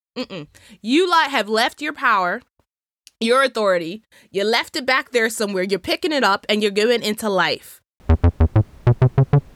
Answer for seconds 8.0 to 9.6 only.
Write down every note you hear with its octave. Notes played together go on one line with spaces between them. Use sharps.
E2
F2
E2
A2
B2
C3
C#3
D3